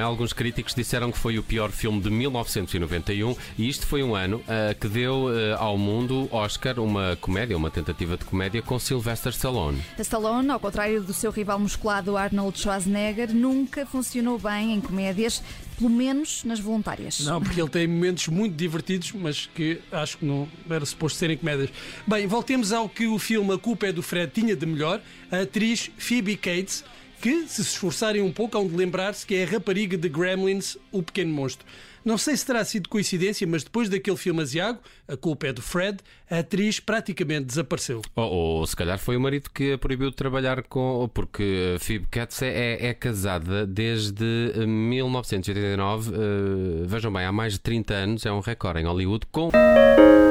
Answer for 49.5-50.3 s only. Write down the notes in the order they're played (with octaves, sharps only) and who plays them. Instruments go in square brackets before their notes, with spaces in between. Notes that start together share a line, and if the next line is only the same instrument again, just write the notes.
[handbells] A#3 D#5
C#5
D#4 G#4 C5